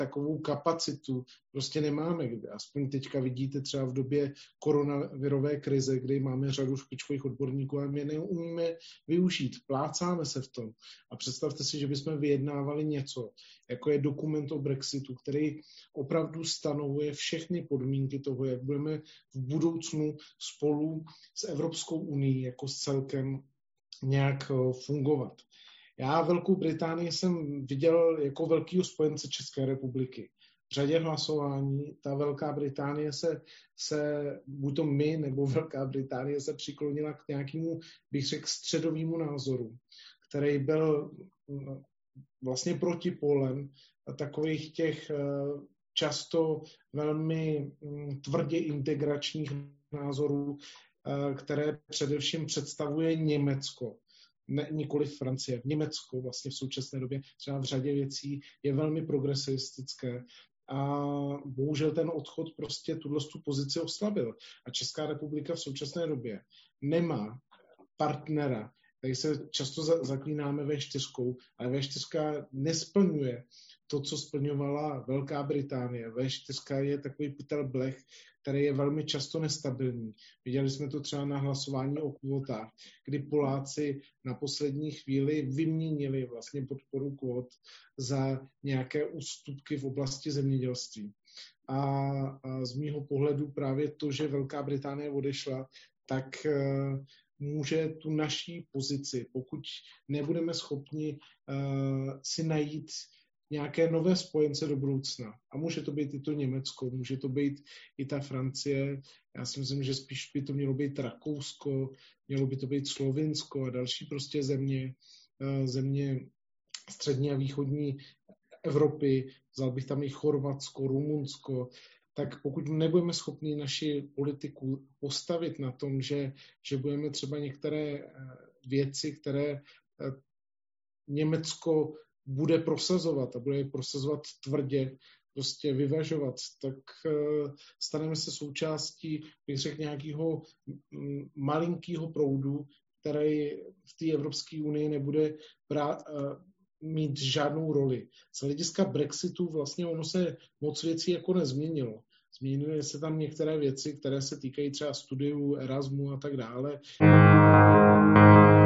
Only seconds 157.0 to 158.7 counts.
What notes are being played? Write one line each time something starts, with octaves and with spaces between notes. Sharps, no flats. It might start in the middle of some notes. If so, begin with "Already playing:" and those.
Already playing: G#2 D#3
D#3
G#2
G#2
G#2
G#2
G#2
G#2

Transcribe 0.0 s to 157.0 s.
takovou kapacitu prostě nemáme. Aspoň teďka vidíte třeba v době koronavirové krize, kdy máme řadu špičkových odborníků a my neumíme využít. Plácáme se v tom. A představte si, že bychom vyjednávali něco, jako je dokument o Brexitu, který opravdu stanovuje všechny podmínky toho, jak budeme v budoucnu spolu s Evropskou unii jako s celkem nějak eh, fungovat. Já Velkou Británii jsem viděl jako velkého spojence České republiky. V řadě hlasování ta Velká Británie se, se, buď to my nebo Velká Británie se přiklonila k nějakému, bych řekl, středovému názoru který byl mm, vlastně protipolem takových těch eh, často velmi mm, tvrdě integračních názorů, eh, které především představuje Německo. Ne, nikoli Francie, Německo vlastně v současné době třeba v řadě věcí je velmi progresivistické a bohužel ten odchod prostě tuhle tu pozici oslabil. A Česká republika v současné době nemá partnera, Tady se často zaklínáme ve 4 ale ve 4 nesplňuje to, co splňovala Velká Británie. ve 4 je takový pytel blech, který je velmi často nestabilní. Viděli jsme to třeba na hlasování o kvotách, kdy Poláci na poslední chvíli vyměnili vlastně podporu kvot za nějaké ústupky v oblasti zemědělství. A, a z mýho pohledu právě to, že Velká Británie odešla, tak eh, může tu naší pozici, pokud nebudeme schopni uh, si najít nějaké nové spojence do budoucna. A může to být i to Německo, může to být i ta Francie. Já si myslím, že spíš by to mělo být Rakousko, mělo by to být Slovinsko a další prostě země, uh, země střední a východní Evropy. Vzal bych tam i Chorvatsko, Rumunsko, tak pokud nebudeme schopni naši politiku postavit na tom, že, že budeme třeba některé eh, věci, které eh, Německo bude prosazovat a bude je prosazovat tvrdě, prostě vyvažovat, tak eh, staneme se součástí, bych řekl, nějakého malinkého proudu, který v té Evropské unii nebude brát, mít žádnou roli. Z hlediska Brexitu vlastně ono se moc věcí jako nezměnilo. Změnily se tam některé věci, které se týkají třeba studiu Erasmu a tak dále.